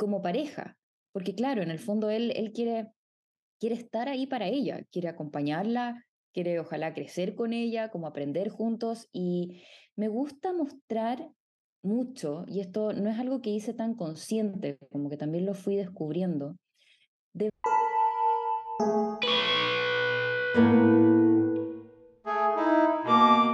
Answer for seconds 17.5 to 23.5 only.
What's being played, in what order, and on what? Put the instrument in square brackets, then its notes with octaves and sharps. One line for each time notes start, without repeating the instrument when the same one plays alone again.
[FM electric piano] A#4 B5 [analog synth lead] A5
[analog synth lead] A3 [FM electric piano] G#4
[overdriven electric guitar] B4 C#5
[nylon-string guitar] A2 A#3 B3
[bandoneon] A3 G#4
D#4 E4
[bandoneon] B2 [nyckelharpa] A#3 D6